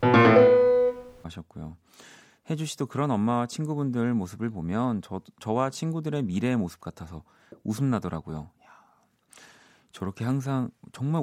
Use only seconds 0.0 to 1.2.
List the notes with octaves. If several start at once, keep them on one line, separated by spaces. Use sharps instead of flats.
B2
A#2
A2
B3